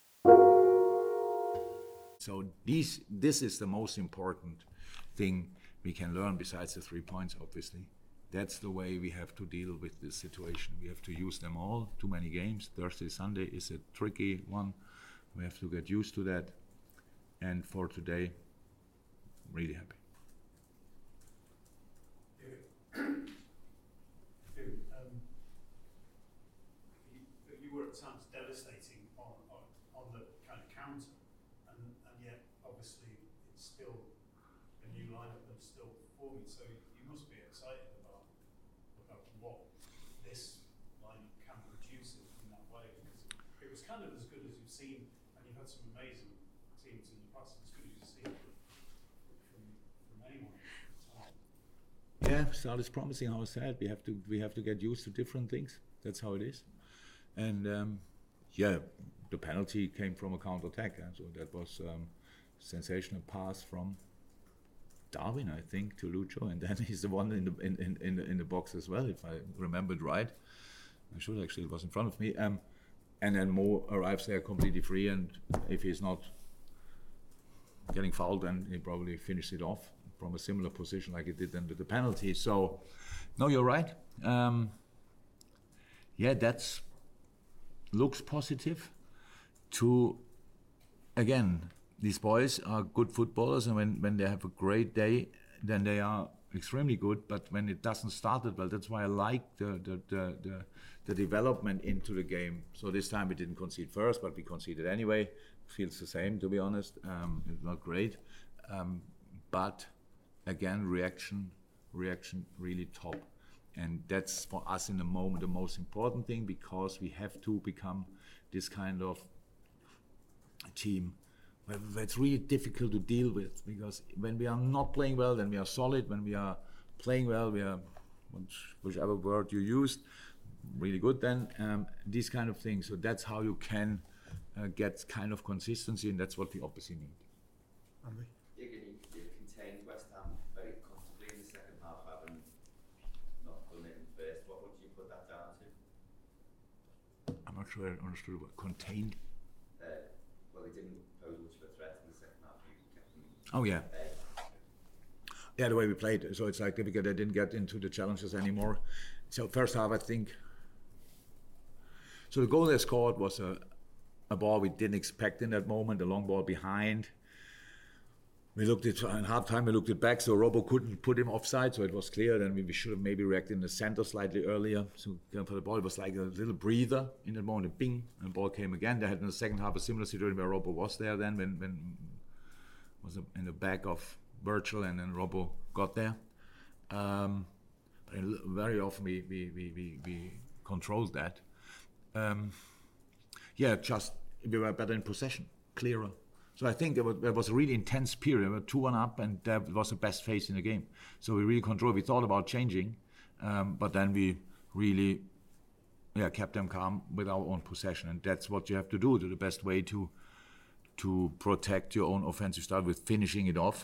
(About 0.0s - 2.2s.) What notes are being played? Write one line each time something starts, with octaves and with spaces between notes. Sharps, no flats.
F4 F#4 G#4 A#4 F5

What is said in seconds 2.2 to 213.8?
So these, this is the most important thing we can learn besides the three points, obviously. That's the way we have to deal with this situation. We have to use them all. Too many games. Thursday, Sunday is a tricky one. We have to get used to that. And for today, I'm really happy. Um, you were at times devastating on, on on the kind of counter, and, and yet obviously it's still a new lineup that's still forming. So you must be excited this lineup can produce it in that way because it was kind of as good as you've seen, and you've had some amazing teams in the past, as good as you've seen from, from anyone. Yeah, start is promising. How I said, we have to we have to get used to different things. That's how it is, and um, yeah, the penalty came from a counter attack. And so that was um, sensational pass from Darwin, I think, to Lucho, and then he's the one in the in, in, in, the, in the box as well, if I remembered right. I should actually it was in front of me. Um, and then Mo arrives there completely free, and if he's not getting fouled, then he probably finishes it off from a similar position like he did then with the penalty. So, no, you're right. Um, yeah, that's looks positive. To again, these boys are good footballers, and when, when they have a great day, then they are extremely good. But when it doesn't start it well, that's why I like the the, the, the, the development into the game. So this time we didn't concede first, but we conceded anyway. Feels the same, to be honest. Um, it's not great, um, but again, reaction, reaction really top. And that's for us in the moment the most important thing because we have to become this kind of team where it's really difficult to deal with because when we are not playing well, then we are solid. When we are playing well, we are, whichever word you used, really good then. Um, these kind of things. So that's how you can uh, get kind of consistency, and that's what we obviously need. Andy? I'm not sure I understood what contained. Uh, well, he didn't pose much of a threat in the second half. Oh yeah. Yeah, the way we played. So it's like because they didn't get into the challenges anymore. So first half, I think. So the goal they scored was a, a ball we didn't expect in that moment, a long ball behind we looked at it in half time we looked it back so Robbo couldn't put him offside so it was clear then we should have maybe reacted in the center slightly earlier so for the ball it was like a little breather in that moment bing and the ball came again they had in the second half a similar situation where Robbo was there then when when was in the back of Virgil and then Robbo got there um, but very often we we, we, we, we controlled that um, yeah just we were better in possession clearer so I think there was, there was a really intense period. We were 2 1 up, and that was the best phase in the game. So we really controlled. We thought about changing, um, but then we really yeah, kept them calm with our own possession. And that's what you have to do. The best way to to protect your own offensive style with finishing it off.